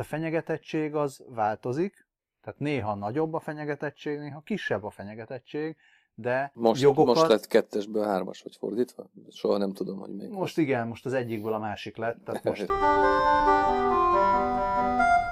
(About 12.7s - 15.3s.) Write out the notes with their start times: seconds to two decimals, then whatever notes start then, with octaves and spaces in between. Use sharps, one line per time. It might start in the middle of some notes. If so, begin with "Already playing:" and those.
Already playing: G4
12.81 D4
13.02 C5
13.25 D4
13.46 G4
13.68 B3
13.90 F4
14.12 G3
14.33 B3
14.55 G3
14.76 B3
14.99 F5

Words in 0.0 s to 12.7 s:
a fenyegetettség az változik, tehát néha nagyobb a fenyegetettség, néha kisebb a fenyegetettség, de most, jogokat... Most lett kettesből hármas, vagy fordítva? Soha nem tudom, hogy melyik. Most az. igen, most az egyikből a másik lett, tehát most